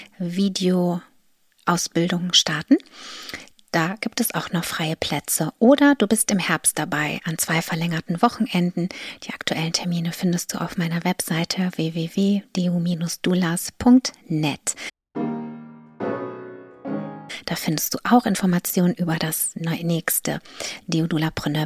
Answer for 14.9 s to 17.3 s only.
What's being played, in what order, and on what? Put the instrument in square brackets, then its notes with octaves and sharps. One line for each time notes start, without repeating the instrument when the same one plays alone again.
[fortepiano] D#3 G3 A#3
B2 F#3 A3 C#4 F#4
D#3 G#3 C#4